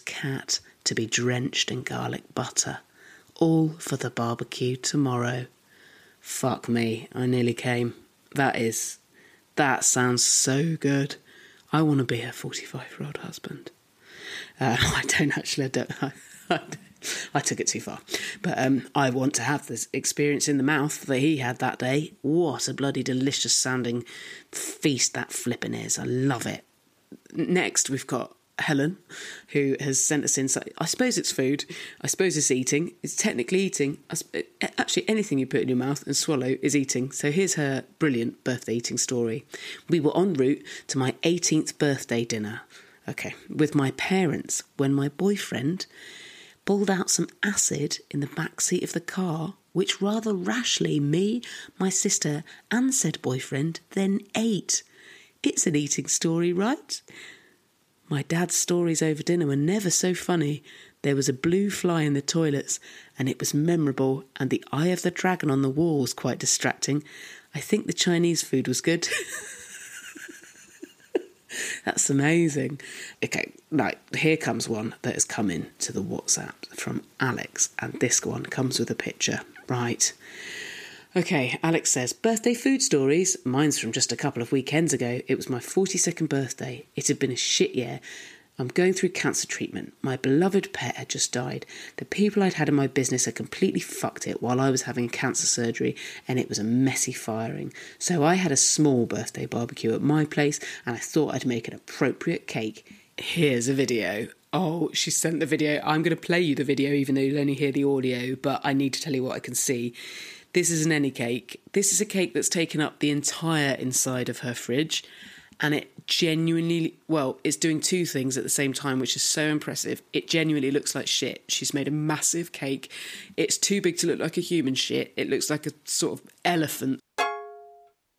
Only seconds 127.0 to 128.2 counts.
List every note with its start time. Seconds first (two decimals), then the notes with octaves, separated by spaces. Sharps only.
127.18 G#4 F5 C#6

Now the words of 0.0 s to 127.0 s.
cat to be drenched in garlic butter. All for the barbecue tomorrow. Fuck me, I nearly came. That is. That sounds so good. I want to be a 45 year old husband. Uh, I don't actually, I don't. I, I, I took it too far. But um, I want to have this experience in the mouth that he had that day. What a bloody delicious sounding feast that flipping is. I love it. Next, we've got Helen, who has sent us in. I suppose it's food. I suppose it's eating. It's technically eating. Actually, anything you put in your mouth and swallow is eating. So here's her brilliant birthday eating story. We were en route to my 18th birthday dinner. Okay, with my parents when my boyfriend pulled out some acid in the back seat of the car, which rather rashly me, my sister, and said boyfriend then ate. It's an eating story, right? My dad's stories over dinner were never so funny. There was a blue fly in the toilets, and it was memorable, and the eye of the dragon on the wall was quite distracting. I think the Chinese food was good. That's amazing. Okay, right, here comes one that has come in to the WhatsApp from Alex, and this one comes with a picture. Right. Okay, Alex says, birthday food stories. Mine's from just a couple of weekends ago. It was my 42nd birthday. It had been a shit year. I'm going through cancer treatment. My beloved pet had just died. The people I'd had in my business had completely fucked it while I was having cancer surgery, and it was a messy firing. So I had a small birthday barbecue at my place, and I thought I'd make an appropriate cake. Here's a video. Oh, she sent the video. I'm going to play you the video, even though you'll only hear the audio, but I need to tell you what I can see. This is an any cake. This is a cake that's taken up the entire inside of her fridge and it genuinely well it's doing two things at the same time which is so impressive. It genuinely looks like shit. She's made a massive cake. It's too big to look like a human shit. It looks like a sort of elephant